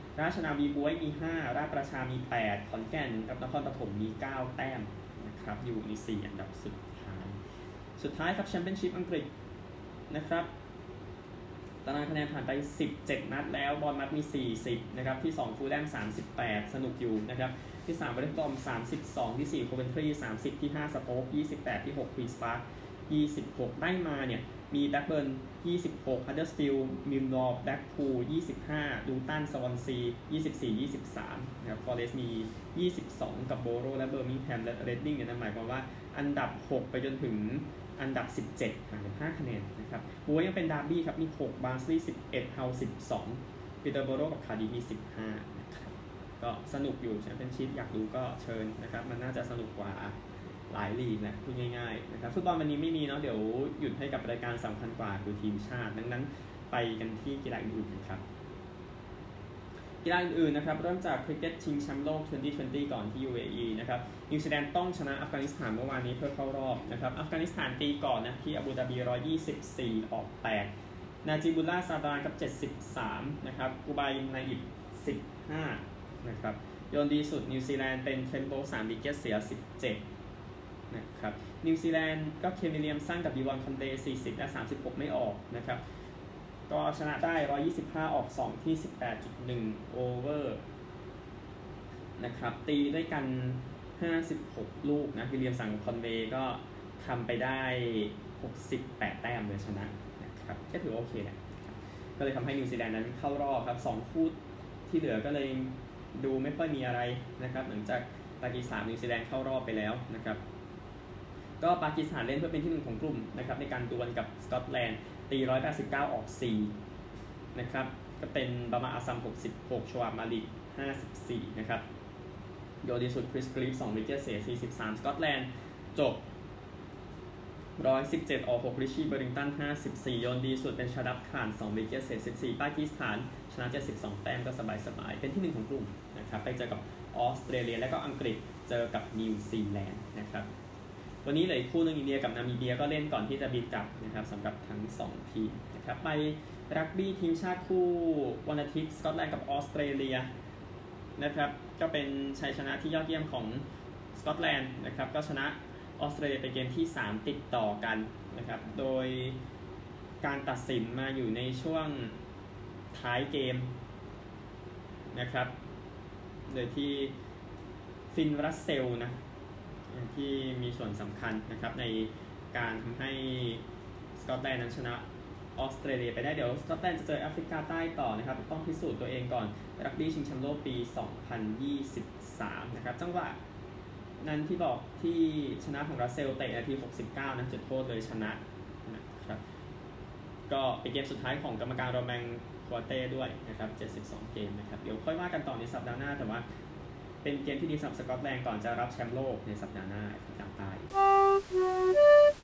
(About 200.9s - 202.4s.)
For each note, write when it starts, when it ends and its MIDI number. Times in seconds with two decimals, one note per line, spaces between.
200.92 201.37 67
201.53 201.91 66
201.95 202.28 74